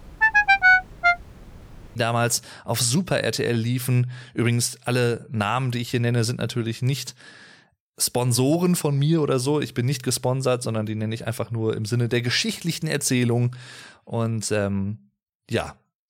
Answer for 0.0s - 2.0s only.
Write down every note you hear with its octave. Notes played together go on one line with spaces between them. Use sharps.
A5
G#5
G5
F#5
F5